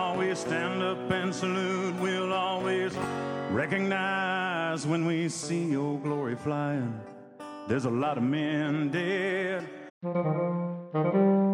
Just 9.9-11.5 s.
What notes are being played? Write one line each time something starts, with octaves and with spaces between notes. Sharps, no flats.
F3
F3
D#3
F3
D#3
F3
G3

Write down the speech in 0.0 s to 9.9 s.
salute. We'll always recognize when we see your glory flying. There's a lot of men dead,